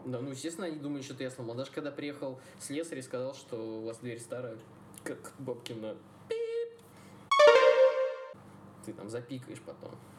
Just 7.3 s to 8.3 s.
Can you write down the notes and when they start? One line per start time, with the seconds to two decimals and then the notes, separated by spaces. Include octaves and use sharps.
7.31 C#6
7.39 D5
7.47 A#4
7.55 C5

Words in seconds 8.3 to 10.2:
ты там запикаешь потом.